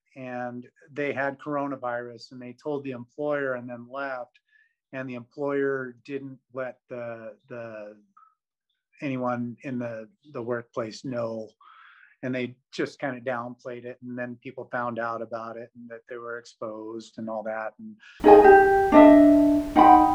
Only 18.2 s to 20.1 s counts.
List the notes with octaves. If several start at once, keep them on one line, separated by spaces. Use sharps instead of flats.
D#4 G#4 D#5 G#5
G4
D4 D#5 E5
D#4 F#5 G5 B5